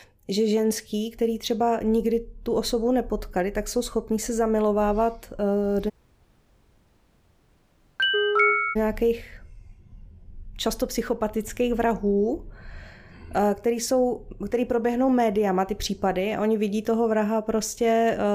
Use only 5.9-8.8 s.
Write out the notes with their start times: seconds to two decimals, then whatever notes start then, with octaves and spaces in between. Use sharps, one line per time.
8.00 G6 F#7
8.13 G#4
8.35 E6 F6 C#7